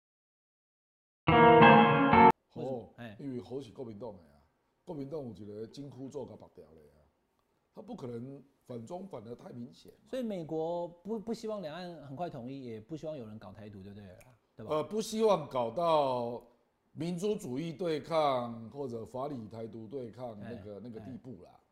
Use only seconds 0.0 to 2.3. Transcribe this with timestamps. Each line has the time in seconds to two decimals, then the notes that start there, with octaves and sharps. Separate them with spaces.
1.28 E3 A#3
1.61 D3 A3 C5 G#5
1.75 C#4
2.13 F#3 A#3 A4